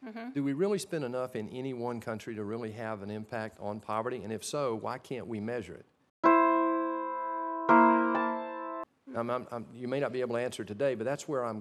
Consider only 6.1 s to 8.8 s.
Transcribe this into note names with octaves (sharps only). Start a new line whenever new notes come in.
E4 C5
A#3 E4 A#4 C5
A5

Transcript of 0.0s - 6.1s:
Mm-hmm. Do we really spend enough in any one country to really have an impact on poverty? And if so, why can't we measure it?